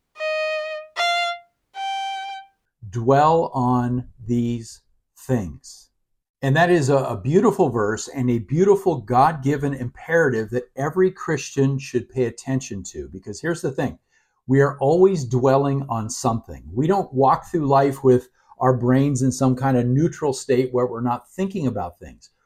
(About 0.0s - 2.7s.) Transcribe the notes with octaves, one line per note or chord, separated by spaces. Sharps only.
D#5
F5
G5